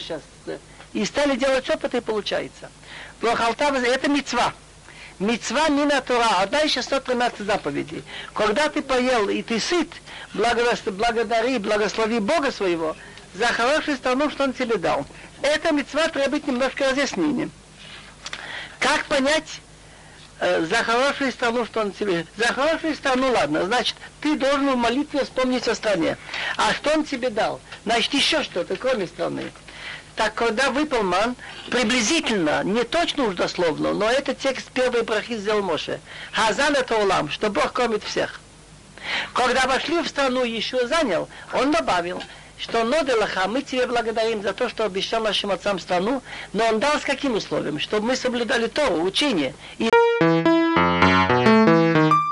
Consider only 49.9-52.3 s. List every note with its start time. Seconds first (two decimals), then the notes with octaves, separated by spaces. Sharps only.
49.93 A#4
50.21 E3
50.45 E4
50.76 F2
51.02 F#2
51.29 B2
51.46 A3
51.67 E3
51.95 D#3
52.11 D6